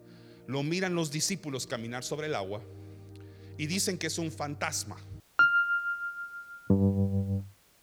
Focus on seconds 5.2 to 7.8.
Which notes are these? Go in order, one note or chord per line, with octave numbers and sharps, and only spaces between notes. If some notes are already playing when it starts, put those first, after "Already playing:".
F6
G2